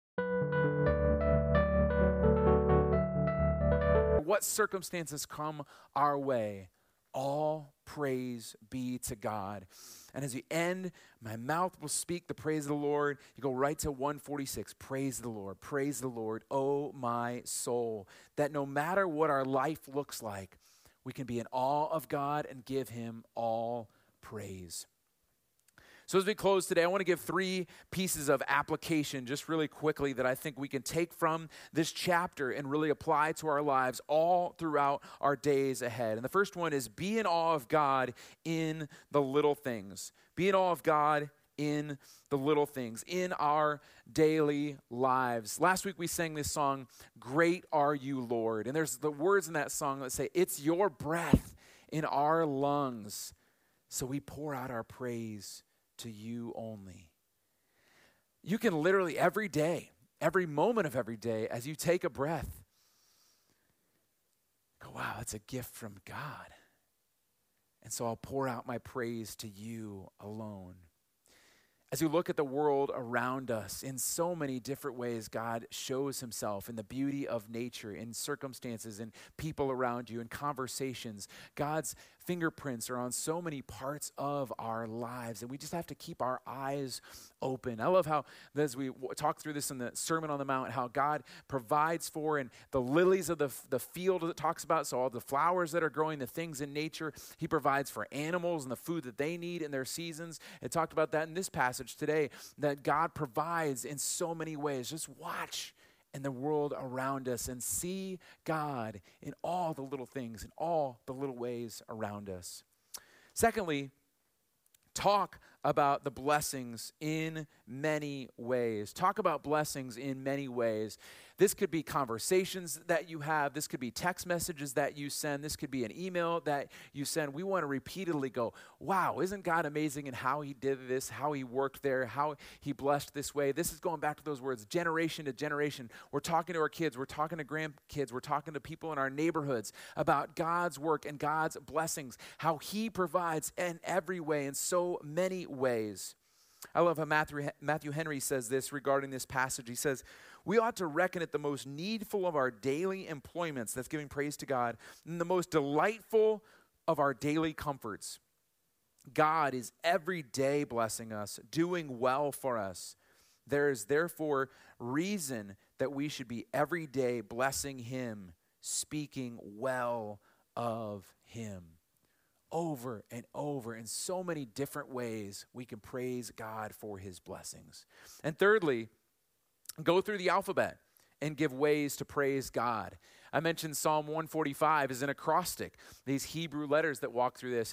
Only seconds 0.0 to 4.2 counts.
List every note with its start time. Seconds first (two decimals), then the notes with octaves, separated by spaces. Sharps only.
0.18 F#3 B4
0.41 D3
0.52 B4
0.64 D3
0.86 D2 D5
1.09 D2
1.21 E5
1.32 D2
1.55 F#3 D5
1.78 D2
1.90 B4
2.01 F#3
2.23 D2 A4
2.36 A4
2.46 D2 F#4
2.69 D3 F#4
2.93 F#3 E5
3.15 D3
3.27 E5
3.39 D2
3.61 D2 D5
3.72 B4
3.81 D2 D5
3.95 A4